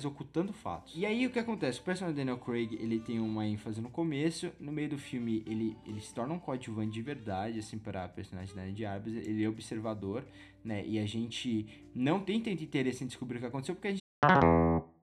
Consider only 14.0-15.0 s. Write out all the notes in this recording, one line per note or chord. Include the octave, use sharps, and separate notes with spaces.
D3
F#3
C#3
E2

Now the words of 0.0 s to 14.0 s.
ocultando fatos. E aí o que acontece? O personagem Daniel Craig ele tem uma ênfase no começo, no meio do filme ele, ele se torna um coadjuvante de verdade, assim, para a personagem da de Arbus. Ele é observador, né? E a gente não tem tanto interesse em descobrir o que aconteceu, porque a gente